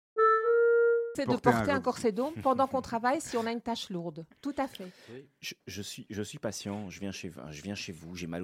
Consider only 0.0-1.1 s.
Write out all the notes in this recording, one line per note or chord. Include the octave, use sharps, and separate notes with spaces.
A4
A#4